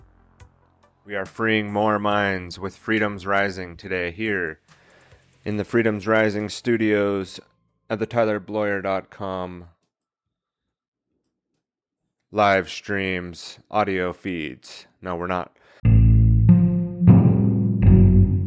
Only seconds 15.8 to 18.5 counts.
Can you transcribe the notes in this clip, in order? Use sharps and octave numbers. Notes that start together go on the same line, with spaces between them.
A1
F3
A2 C3 F3 G3
G1 F#2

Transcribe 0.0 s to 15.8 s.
We are freeing more minds with Freedom's Rising today here in the Freedom's Rising studios at the TylerBloyer.com live streams, audio feeds. No, we're not.